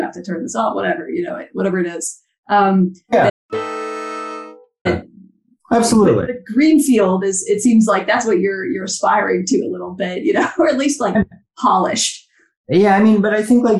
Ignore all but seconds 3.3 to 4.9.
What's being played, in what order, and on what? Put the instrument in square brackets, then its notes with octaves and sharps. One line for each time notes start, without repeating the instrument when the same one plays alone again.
[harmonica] A3 D#4 E6 [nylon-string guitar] A4 B4 G5